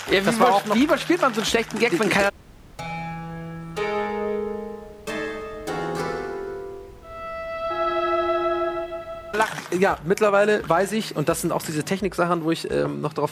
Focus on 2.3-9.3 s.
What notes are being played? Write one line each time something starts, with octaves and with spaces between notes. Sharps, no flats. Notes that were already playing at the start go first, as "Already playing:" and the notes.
E3
G#3 A4 A#4 D#5
A3 D#4 D#5 G#5 A5 C6
E2 C4 F4 F#4 A#5
F4 G4 A4 B4
E5
F4 G#5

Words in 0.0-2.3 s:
Ja, wie, das war auch noch wie überspielt man so einen schlechten Gag, wenn keiner